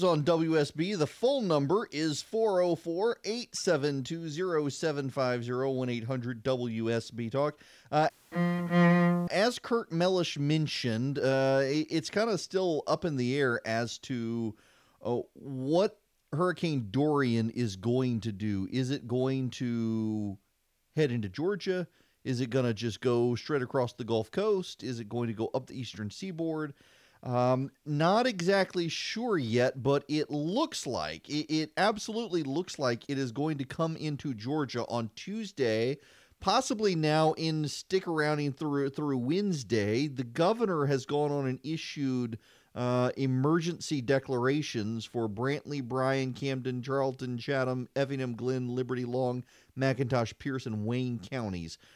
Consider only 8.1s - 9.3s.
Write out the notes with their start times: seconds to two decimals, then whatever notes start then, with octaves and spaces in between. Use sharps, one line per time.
8.33 F3
8.70 F3